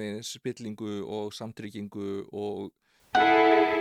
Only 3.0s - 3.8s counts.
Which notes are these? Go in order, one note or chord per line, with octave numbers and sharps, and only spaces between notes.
E4 G#4 A4 F#5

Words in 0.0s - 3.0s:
veginn spillingu og samtryggingu og